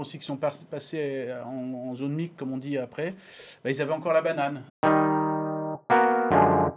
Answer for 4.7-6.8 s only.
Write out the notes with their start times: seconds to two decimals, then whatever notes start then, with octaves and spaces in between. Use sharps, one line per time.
4.83 D#3 G3 D#4
5.90 A#3 B3 F#4 A#4
6.31 F#2 D3 F3 G#3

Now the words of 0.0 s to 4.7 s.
aussi qui sont passés en, zone mixte, comme on dit après. Bah, ils avaient encore la banane.